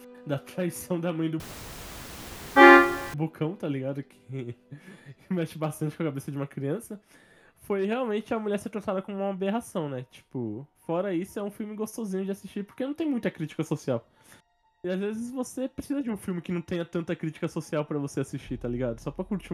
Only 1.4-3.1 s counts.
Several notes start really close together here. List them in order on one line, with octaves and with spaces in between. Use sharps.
C#4 G4 F4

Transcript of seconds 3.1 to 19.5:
Bocão, tá ligado? Que, que mexe bastante com a cabeça de uma criança. foi realmente a mulher ser tratada como uma aberração, né? Tipo, fora isso, é um filme gostosinho de assistir porque não tem muita crítica social. E às vezes você precisa de um filme que não tenha tanta crítica social pra você assistir, tá ligado? Só pra curtir